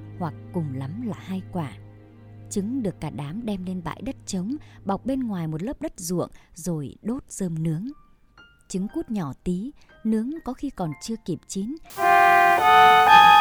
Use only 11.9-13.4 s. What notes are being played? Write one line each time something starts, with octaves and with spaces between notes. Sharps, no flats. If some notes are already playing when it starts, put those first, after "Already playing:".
F4 G4
A4 F#5 D#6
G#5 A5 D#6 G6 G#6